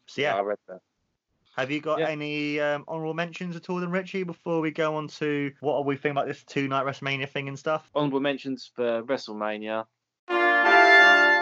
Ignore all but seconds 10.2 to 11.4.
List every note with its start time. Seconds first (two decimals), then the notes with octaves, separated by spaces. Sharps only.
10.30 A#3 D4 F4
10.64 A3 E4 G4 F5 A5
10.98 G3 D4 F4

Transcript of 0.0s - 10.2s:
So yeah, I read that. have you got Yeah. any um, honorable mentions at all, then Richie? Before we go on to what are we thinking about this two night WrestleMania thing and stuff? Honorable mentions for WrestleMania.